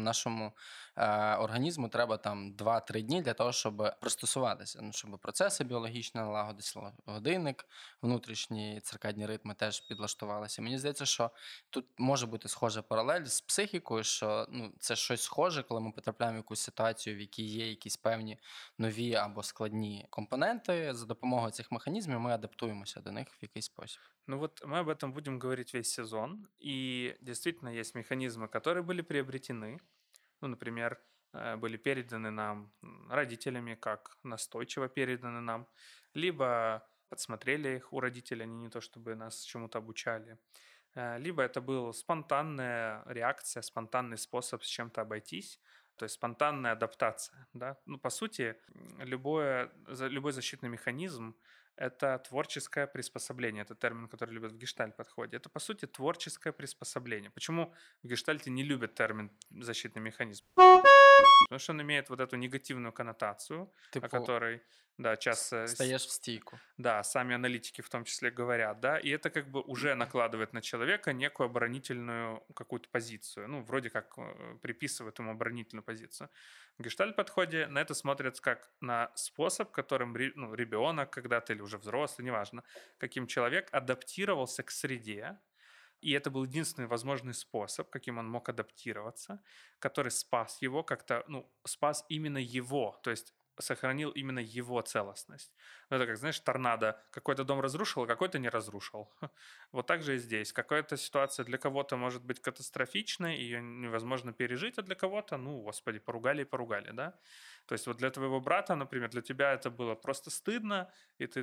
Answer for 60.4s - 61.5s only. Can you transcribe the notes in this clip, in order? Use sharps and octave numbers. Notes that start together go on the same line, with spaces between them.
F#4
C#5
C#6